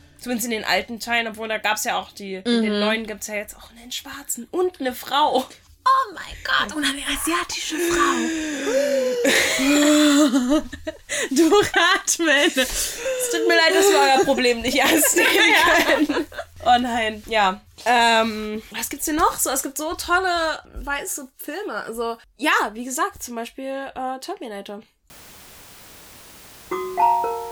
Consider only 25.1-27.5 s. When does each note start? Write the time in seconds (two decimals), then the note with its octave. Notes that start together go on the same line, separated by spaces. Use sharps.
26.71 F#4 D6 D#6
26.97 F5 A5 A#5
27.24 A#4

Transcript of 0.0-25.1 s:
Zumindest in den alten Teilen, obwohl da gab's ja auch die, in den neuen gibt's ja jetzt auch einen Schwarzen und eine Frau. Oh mein Gott, und eine asiatische Frau. Durchatmen. Es tut mir leid, dass wir euer Problem nicht ernst nehmen können. Oh nein, ja. Ähm, was gibt's denn noch? So, es gibt so tolle weiße Filme. Also, ja, wie gesagt, zum Beispiel äh, Terminator.